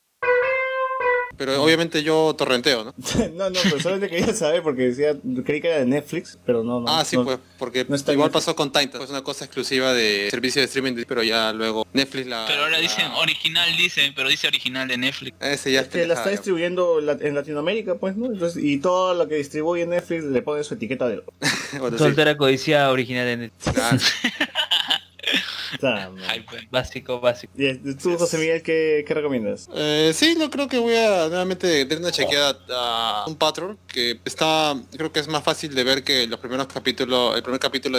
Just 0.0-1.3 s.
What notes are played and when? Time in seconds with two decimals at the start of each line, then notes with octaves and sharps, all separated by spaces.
0.22 B4
0.42 C5
1.00 B4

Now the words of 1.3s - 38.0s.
Pero obviamente yo torrenteo, ¿no? no, no, pero solamente quería saber porque decía, creí que era de Netflix, pero no, no. Ah, sí, no. pues, porque no está en igual pasó con Titan. Es una cosa exclusiva de servicio de streaming, pero ya luego Netflix la... Pero ahora la- dicen original, dicen, pero dice original de Netflix. Ese ya Es que la está distribuyendo la- en Latinoamérica, pues, ¿no? Entonces, y todo lo que distribuye Netflix le pone su etiqueta de... Bueno, sí. Soltera codicia original de Netflix. Ay, pues. Básico, básico. Y, ¿Tú, José Miguel, qué, qué recomiendas? Eh, sí, yo creo que voy a nuevamente dar una chequeada a un patrón que está, creo que es más fácil de ver que los primeros capítulos, el primer capítulo